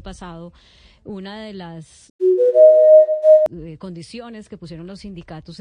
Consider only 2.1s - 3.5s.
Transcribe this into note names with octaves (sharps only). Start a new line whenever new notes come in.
F#4
B4
D#5
D#5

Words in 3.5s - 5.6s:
eh, condiciones que pusieron los sindicatos